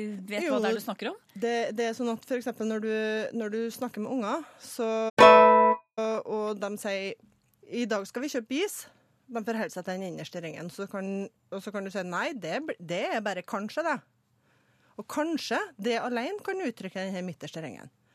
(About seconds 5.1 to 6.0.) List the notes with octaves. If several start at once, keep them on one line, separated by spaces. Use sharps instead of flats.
A3 B4 E5